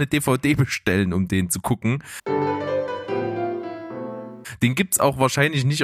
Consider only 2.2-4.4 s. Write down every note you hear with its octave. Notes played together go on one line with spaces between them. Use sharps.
G2 D3 G3 A4
A4
B4
D5
C5
B4
A2 F3 B3 G4
F4
E4
B2 A3 C4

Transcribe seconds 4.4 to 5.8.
Den gibt's auch wahrscheinlich nicht